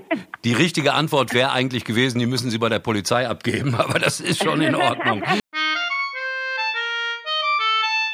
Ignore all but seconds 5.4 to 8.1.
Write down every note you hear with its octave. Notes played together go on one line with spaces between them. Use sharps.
D#4
F5
C#6
C5
A5
A#4
D#5
D6
A4
A5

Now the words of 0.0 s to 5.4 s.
Die richtige Antwort wäre eigentlich gewesen, die müssen Sie bei der Polizei abgeben, aber das ist schon in Ordnung.